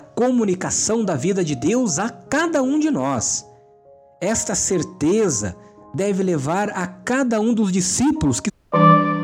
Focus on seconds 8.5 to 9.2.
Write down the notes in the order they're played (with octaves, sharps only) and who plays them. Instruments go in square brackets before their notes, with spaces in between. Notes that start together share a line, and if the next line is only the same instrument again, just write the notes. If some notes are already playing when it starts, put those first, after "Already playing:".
[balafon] E3 G3 D4 [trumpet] D5